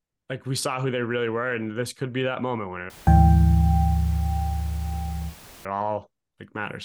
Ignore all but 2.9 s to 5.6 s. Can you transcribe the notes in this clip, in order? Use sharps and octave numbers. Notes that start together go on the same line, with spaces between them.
D2 G#2 E3 G5